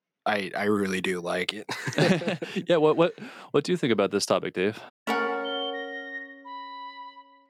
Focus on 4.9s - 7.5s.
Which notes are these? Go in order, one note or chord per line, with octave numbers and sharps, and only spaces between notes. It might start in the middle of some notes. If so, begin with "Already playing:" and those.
C#4 A#4 F#5 A6
G7
A#6
B5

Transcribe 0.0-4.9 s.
I I really do like it. yeah, what what what do you think about this topic, Dave?